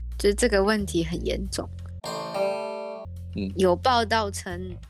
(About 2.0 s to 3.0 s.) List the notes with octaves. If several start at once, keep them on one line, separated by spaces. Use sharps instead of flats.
A1 A3 C5
G3